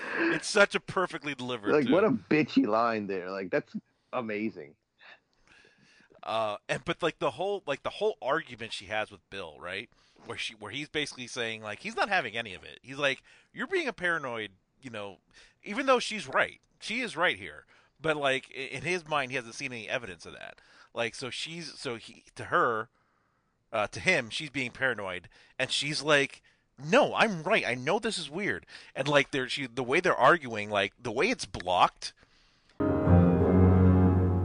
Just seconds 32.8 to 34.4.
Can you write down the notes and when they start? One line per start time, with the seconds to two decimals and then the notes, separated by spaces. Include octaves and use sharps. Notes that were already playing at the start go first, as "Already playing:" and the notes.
Already playing: F#2 C#3 G#3 D#4
32.88 D#2
33.05 F2 D#3
33.22 C3
33.38 F#2 G#3
33.55 C#2
33.71 C#3
33.88 D#2
34.04 F3